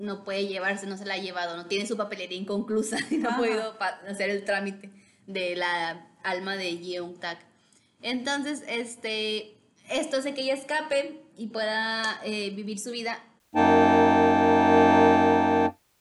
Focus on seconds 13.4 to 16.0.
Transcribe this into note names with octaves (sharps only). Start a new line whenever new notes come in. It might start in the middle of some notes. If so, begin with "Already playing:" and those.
F#2 A#3 D#4 G5 A5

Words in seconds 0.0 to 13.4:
no, puede llevarse, no se la ha llevado, no tiene su papelería inconclusa y no ha podido hacer el trámite de la alma de Yeon Tak. Entonces, este, esto hace que ella escape y pueda eh, vivir su vida